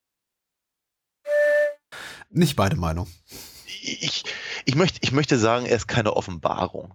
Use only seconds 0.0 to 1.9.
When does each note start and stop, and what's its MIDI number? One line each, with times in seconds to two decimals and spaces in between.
1.27 1.66 74